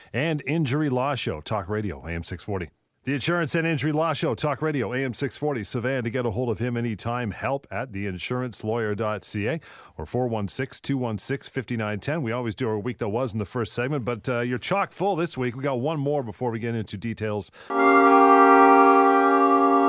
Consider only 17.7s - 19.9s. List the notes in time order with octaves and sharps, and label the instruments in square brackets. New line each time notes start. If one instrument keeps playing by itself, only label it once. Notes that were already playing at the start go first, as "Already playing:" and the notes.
Already playing: [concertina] A#3 C#4 G4
F5
G5